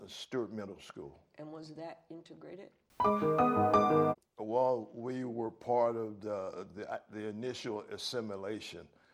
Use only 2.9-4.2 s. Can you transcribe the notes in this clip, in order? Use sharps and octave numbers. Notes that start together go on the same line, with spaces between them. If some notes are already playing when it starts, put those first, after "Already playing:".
B5
G#3 D6
D#3
B3 D#6
G#2
G#3 D6
D#3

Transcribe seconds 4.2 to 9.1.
Well, we were part of the the, the initial assimilation.